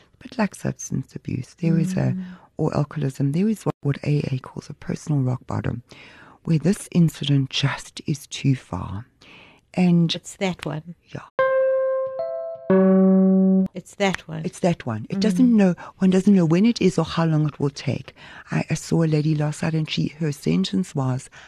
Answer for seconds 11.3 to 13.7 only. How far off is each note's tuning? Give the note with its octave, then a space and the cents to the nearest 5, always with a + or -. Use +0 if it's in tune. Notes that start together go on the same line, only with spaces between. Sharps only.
C5 +15
E5 +5
F#3 +45